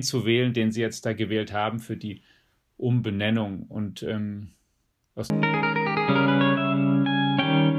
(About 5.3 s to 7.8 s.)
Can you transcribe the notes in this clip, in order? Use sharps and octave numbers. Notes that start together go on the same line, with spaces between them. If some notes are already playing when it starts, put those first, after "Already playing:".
Already playing: D#3 G#3 C#4
A#4
G#4
A#4
A#4
G4
G#4
C#3 G3 C#4
A#4
B4
C#5
E5
G#5
D#3 G3 C#4 G5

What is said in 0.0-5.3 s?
zu wählen, den sie jetzt da gewählt haben für die Umbenennung. Und ähm, aus